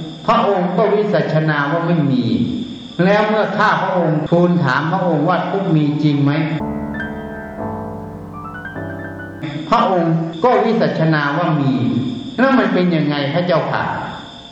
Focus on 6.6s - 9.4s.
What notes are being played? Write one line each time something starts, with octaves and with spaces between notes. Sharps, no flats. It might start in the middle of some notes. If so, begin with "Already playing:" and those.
Already playing: E1 D2 D3 A3
A6
G6
A1 G2 E3 A3
D6
E6
F#6
G6
G2 E3 G3 C#4 E4 A6
G6
A6
G6
F#6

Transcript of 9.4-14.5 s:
พระองค์ก็วิสัชนาว่ามีแล้วมันเป็นยังไงพระเจ้าค่ะ